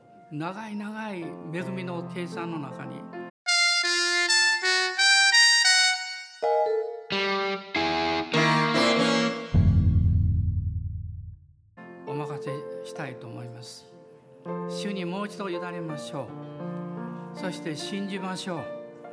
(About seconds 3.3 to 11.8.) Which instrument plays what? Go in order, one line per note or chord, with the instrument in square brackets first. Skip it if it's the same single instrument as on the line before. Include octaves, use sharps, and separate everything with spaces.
[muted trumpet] F5
F4
A5
F#4
G5
A#5
F#5
[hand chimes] A#4 F5 [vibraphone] D#5 G#5
[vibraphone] A4
[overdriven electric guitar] G3
E4 G#4
[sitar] D#3 E4 [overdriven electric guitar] A#3
[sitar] A#2 C4 E4
E3 C#4
[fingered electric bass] F#1 E2 G#2